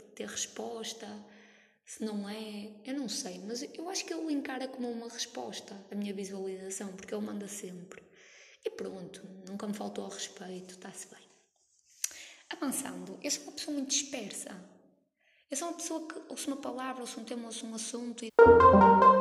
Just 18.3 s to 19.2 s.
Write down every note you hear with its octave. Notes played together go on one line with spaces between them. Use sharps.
A#4
F2
C5
G3
A#4
C5